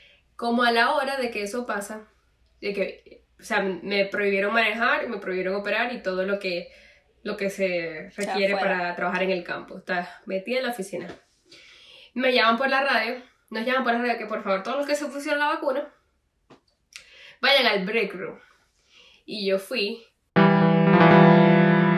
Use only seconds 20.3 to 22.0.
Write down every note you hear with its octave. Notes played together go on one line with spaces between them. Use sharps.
E3 G3
E3
G3
F3
E3 G3
E3 G3